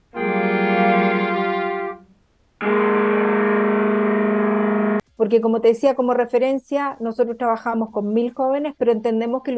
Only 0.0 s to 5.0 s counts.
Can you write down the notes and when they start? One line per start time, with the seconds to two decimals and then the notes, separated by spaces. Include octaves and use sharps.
0.16 F#3 G3 A#3 F4 G#4 G5
1.33 G4
2.62 G#3 A#3